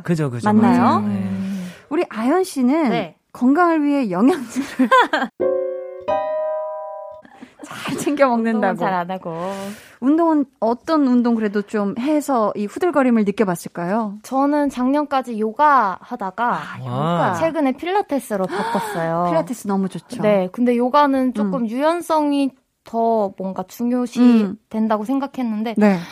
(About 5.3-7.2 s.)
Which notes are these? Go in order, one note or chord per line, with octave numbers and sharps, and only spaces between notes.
F#4 C5 C#5
D5 D#5 G5 B5